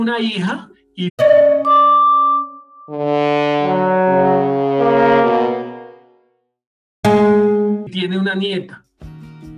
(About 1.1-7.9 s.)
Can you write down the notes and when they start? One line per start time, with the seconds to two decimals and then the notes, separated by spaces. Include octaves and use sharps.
1.19 C#4 D5 D#5
1.65 D6
2.90 D3
3.63 F#3
4.08 C#3
4.80 A#3
5.22 B2
7.05 G#3